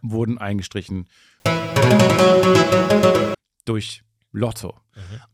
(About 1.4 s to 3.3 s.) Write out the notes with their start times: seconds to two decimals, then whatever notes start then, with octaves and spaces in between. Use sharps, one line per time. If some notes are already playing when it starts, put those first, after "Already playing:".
1.46 E3
1.76 C#3
1.82 B2
1.91 G#3
1.99 F#3
2.10 E3
2.19 F#3
2.43 F#3
2.55 E3
2.72 F#3
2.90 G#3
3.03 F#3
3.15 E3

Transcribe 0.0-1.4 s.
wurden eingestrichen